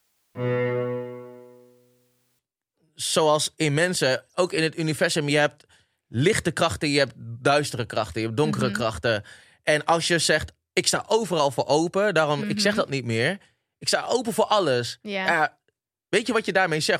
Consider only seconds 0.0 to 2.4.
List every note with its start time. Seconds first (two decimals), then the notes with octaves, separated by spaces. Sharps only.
0.36 B2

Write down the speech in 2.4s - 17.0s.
zoals in mensen, ook in het universum... Je hebt lichte krachten, je hebt duistere krachten, je hebt donkere Mhm. krachten. En als je zegt, ik sta overal voor open... Daarom, ik zeg Mhm. dat niet meer. Ik sta open voor alles. Ja. Ja, weet je wat je daarmee zegt?